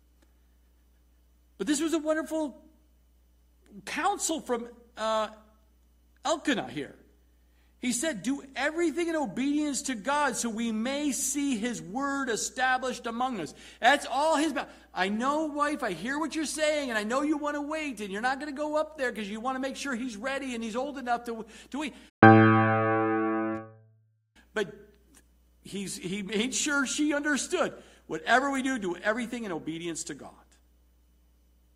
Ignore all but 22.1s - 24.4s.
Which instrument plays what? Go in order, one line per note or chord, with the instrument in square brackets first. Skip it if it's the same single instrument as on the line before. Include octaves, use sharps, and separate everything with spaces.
[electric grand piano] A2 G5 G6